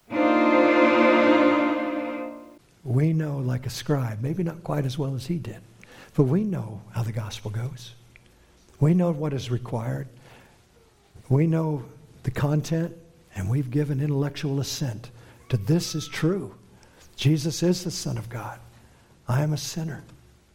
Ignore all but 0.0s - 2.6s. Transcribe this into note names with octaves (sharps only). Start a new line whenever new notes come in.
A#3 D4 D#4 F4 C5